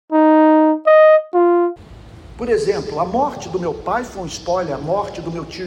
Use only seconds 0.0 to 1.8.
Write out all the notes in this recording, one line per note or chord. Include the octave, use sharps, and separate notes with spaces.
D#4
D#5
F4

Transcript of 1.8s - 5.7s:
Por exemplo, a morte do meu pai foi um spoiler, a morte do meu tio